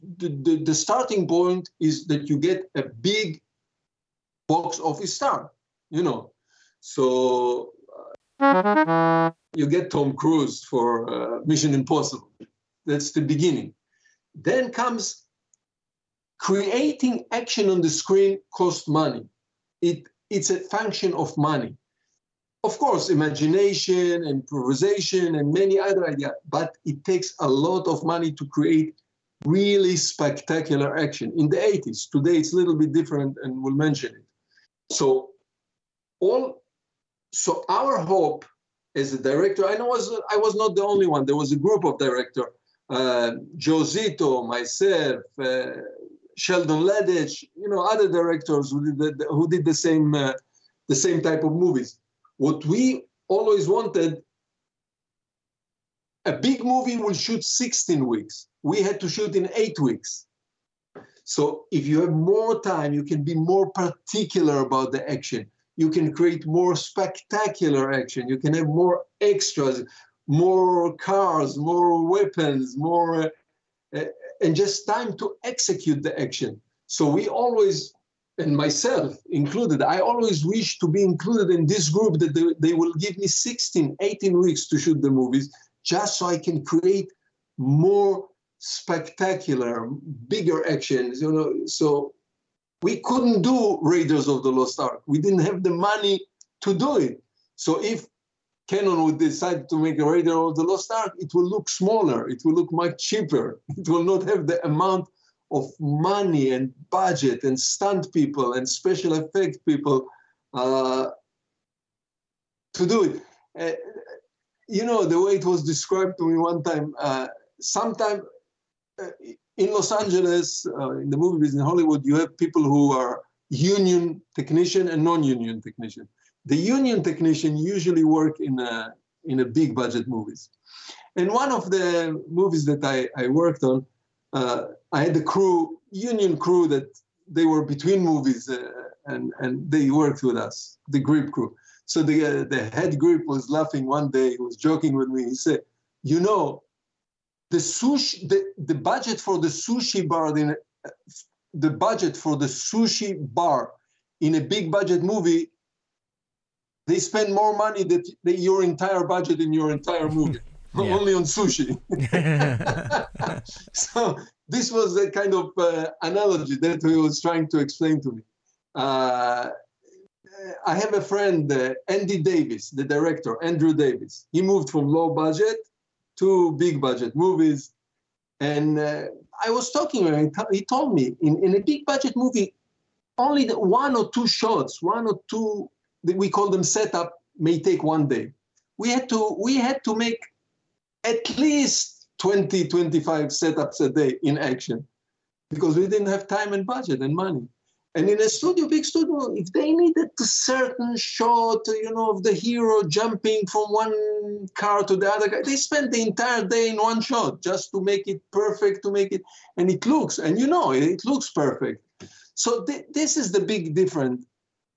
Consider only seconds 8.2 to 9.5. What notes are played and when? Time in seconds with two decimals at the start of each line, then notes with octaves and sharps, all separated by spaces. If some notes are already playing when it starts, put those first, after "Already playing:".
8.41 C#4
8.53 F#3
8.64 G#3
8.75 D#4
8.87 E3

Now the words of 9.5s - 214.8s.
you get Tom Cruise for uh, Mission Impossible. That's the beginning. Then comes creating action on the screen cost money. It it's a function of money. Of course, imagination, improvisation, and many other ideas, but it takes a lot of money to create really spectacular action. In the 80s, today it's a little bit different, and we'll mention it. So, all, so our hope as a director, I know was I was not the only one. There was a group of director, uh, Joe Zito, myself, uh, Sheldon Lettich, you know, other directors who did the, who did the same uh, the same type of movies. What we always wanted, a big movie will shoot 16 weeks. We had to shoot in eight weeks. So if you have more time, you can be more particular about the action. You can create more spectacular action. You can have more extras, more cars, more weapons, more, uh, uh, and just time to execute the action. So we always, and myself included, I always wish to be included in this group that they, they will give me 16, 18 weeks to shoot the movies just so I can create more spectacular, bigger actions. You know, so we couldn't do Raiders of the Lost Ark. We didn't have the money to do it. So if Cannon would decide to make a Raider of the Lost Ark, it will look smaller. It will look much cheaper. It will not have the amount of money and budget and stunt people and special effect people uh, to do it. Uh, you know, the way it was described to me one time, uh, sometime uh, in Los Angeles, uh, in the movie business in Hollywood, you have people who are union technician and non-union technician. The union technician usually work in a in a big budget movies. And one of the movies that I, I worked on, uh, I had a crew, union crew that they were between movies uh, and, and they worked with us, the grip crew. So the, uh, the head grip was laughing one day, he was joking with me. He said, You know, the sushi, the, the budget for the sushi bar, in, the budget for the sushi bar in a big budget movie, they spend more money than, than your entire budget in your entire movie. Only on sushi. so this was a kind of uh, analogy that he was trying to explain to me. Uh, I have a friend, uh, Andy Davis, the director, Andrew Davis. He moved from low budget to big budget movies. And uh, I was talking to him, he told me in, in a big budget movie, only the one or two shots, one or two, we call them setup, may take one day. We had to, we had to make at least 20, 25 setups a day in action because we didn't have time and budget and money. And in a studio, big studio, if they needed a certain shot, you know, of the hero jumping from one car to the other, they spent the entire day in one shot just to make it perfect, to make it, and it looks, and you know, it looks perfect. So th- this is the big difference.